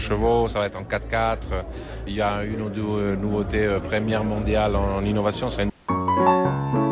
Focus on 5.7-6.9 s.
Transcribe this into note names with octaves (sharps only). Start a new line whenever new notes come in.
F#2 C#6
B5
F#3 C#4
A5
C#2
C#3 A3 C#4 E4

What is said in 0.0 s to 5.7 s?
chevaux, ça va être en 4x4. Il y a une ou deux euh, nouveautés euh, première mondiale en innovation, c'est une